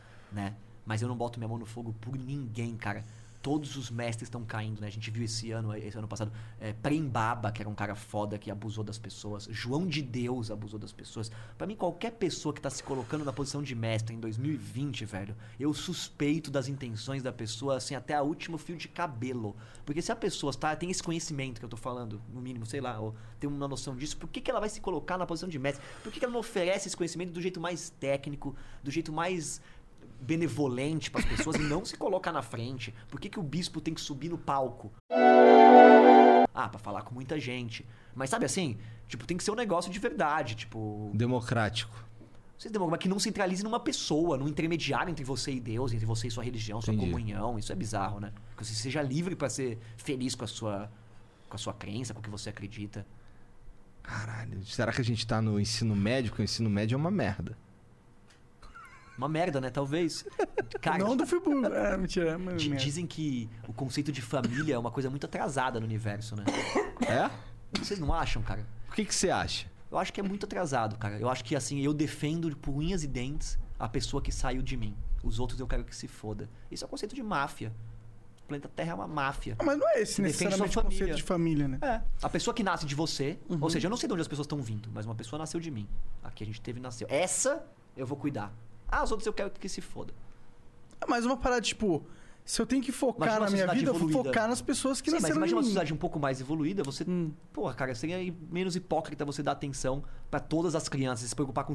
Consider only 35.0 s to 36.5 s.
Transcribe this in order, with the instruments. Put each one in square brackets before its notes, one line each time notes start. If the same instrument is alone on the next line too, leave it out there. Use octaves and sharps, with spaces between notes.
[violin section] B3 D4 F#4 A4 E5 F#5
F5 G5
E5 F#5
F5 G5